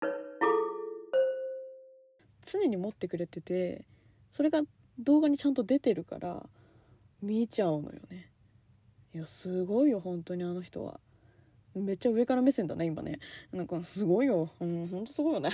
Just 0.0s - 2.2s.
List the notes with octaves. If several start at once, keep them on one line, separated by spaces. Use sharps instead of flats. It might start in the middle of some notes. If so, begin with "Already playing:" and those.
D#4 B4 C#5
E4 F4 G#4 A4 D6
C5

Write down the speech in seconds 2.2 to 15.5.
常に持ってくれててそれが動画にちゃんと出てるから見ちゃうのよね。いやすごいよ本当にあの人は。めっちゃ上から目線だね、今ね。なんか、すごいよ。うん、ほんとすごいよね。